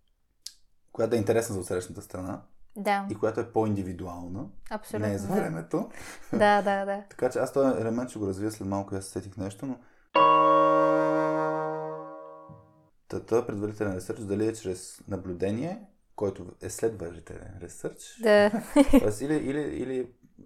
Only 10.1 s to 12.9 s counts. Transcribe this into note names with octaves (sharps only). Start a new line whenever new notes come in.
D#3 C#5 B5 C#6